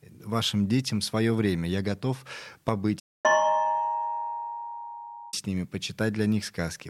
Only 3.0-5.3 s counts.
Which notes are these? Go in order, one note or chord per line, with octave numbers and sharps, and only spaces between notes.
D#5 G#5 A#5 C6 C#6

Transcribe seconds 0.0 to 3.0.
вашим детям свое время. Я готов побыть